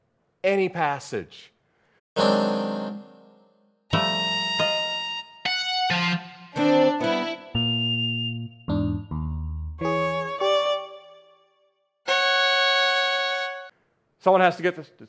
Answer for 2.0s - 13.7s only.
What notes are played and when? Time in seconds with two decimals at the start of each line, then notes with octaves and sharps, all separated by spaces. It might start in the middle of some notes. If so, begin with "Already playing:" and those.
2.17 D#3 F#3 G#3 C4 D4
3.93 F3 G3 A3 A#5
4.59 F4 D#5
5.46 F#5
5.91 F3
6.56 D#3 E3 C4 D4
7.01 G3 B3 E4
7.55 A#2 F7
8.68 E2 G#2 D4
9.11 D#2
9.81 E3 G#4 C#5
10.40 G4 D5 C#6
12.07 C#5 F#5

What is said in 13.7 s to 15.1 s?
Someone has to get this.